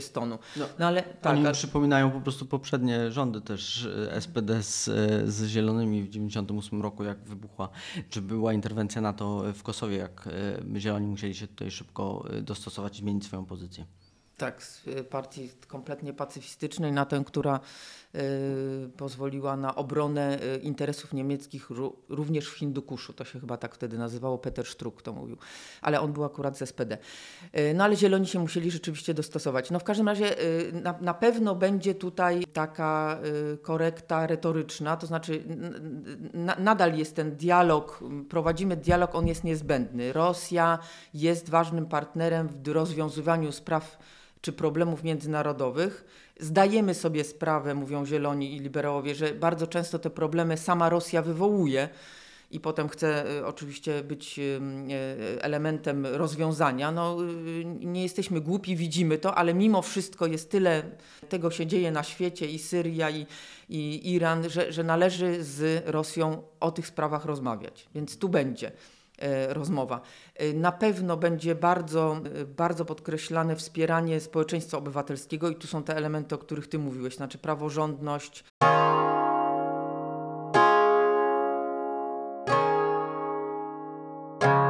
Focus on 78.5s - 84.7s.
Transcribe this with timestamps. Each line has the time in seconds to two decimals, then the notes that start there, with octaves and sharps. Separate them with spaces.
78.61 D#3 C#4 F4 G#4
80.54 G#3 C#4 F4 G#4
82.47 D#3 C#4 G#4
84.41 C#3 F3 G#3